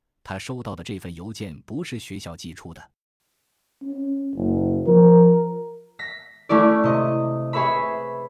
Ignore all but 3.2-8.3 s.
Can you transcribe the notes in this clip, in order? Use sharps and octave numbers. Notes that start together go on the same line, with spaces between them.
C#4
F#1
F3 A#4
A#6 B6
A3 C#4 E4 D5
C3 D#5
G#4 B4 C#5 E5 B5